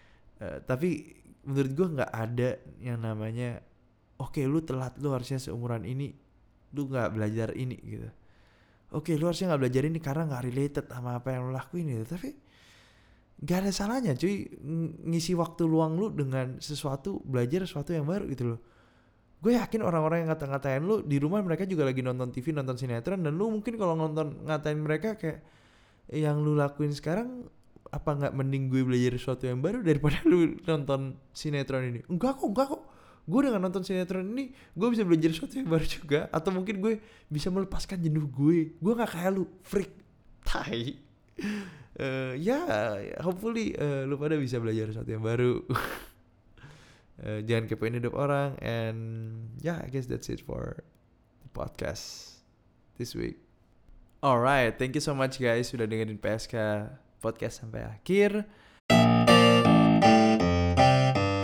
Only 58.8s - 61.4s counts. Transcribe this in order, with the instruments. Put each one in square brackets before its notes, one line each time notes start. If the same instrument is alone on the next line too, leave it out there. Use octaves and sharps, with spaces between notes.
[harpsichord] A#1 E5
A#2 F3 D5
A1
A2 G3
F2
C3 G3
G2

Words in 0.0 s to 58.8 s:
Uh, tapi menurut gue nggak ada yang namanya oke okay, lu telat lu harusnya seumuran ini lu nggak belajar ini gitu oke okay, lu harusnya nggak belajar ini karena nggak related sama apa yang lu lakuin gitu. Tapi nggak ada salahnya cuy ngisi waktu luang lu dengan sesuatu belajar sesuatu yang baru gitu loh. Gue yakin orang-orang yang ngata-ngatain lu di rumah mereka juga lagi nonton TV nonton sinetron dan lu mungkin kalau nonton ngatain mereka kayak yang lu lakuin sekarang apa nggak mending gue belajar sesuatu yang baru daripada lu nonton sinetron ini? Enggak kok enggak kok gue dengan nonton sinetron ini gue bisa belajar sesuatu yang baru juga. Atau mungkin gue bisa melepaskan jenuh gue. Gue nggak kayak lu freak. Tai. Uh, ya yeah, hopefully uh, lu pada bisa belajar sesuatu yang baru. Uh, jangan kepoin hidup orang. And yeah I guess that's it for the podcast this week. Alright thank you so much guys sudah dengerin PSK podcast sampai akhir